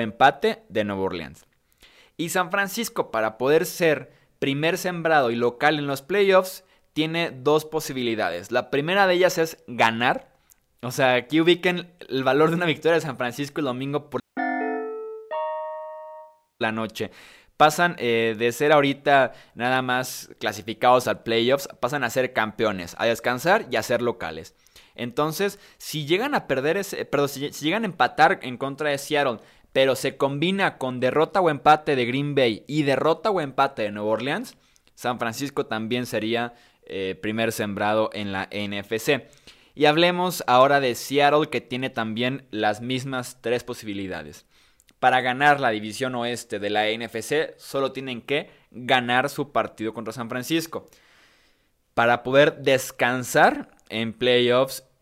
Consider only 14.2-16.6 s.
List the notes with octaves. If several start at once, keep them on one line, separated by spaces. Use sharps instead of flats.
C4 D#4 F5 F#5 A6
A4
D#5 A#5 C#6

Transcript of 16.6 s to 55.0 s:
la noche. Pasan eh, de ser ahorita nada más clasificados al playoffs, pasan a ser campeones, a descansar y a ser locales. Entonces, si llegan a perder ese, perdón, si llegan a empatar en contra de Seattle, pero se combina con derrota o empate de Green Bay y derrota o empate de Nueva Orleans, San Francisco también sería eh, primer sembrado en la NFC. Y hablemos ahora de Seattle que tiene también las mismas tres posibilidades. Para ganar la división oeste de la NFC solo tienen que ganar su partido contra San Francisco. Para poder descansar en playoffs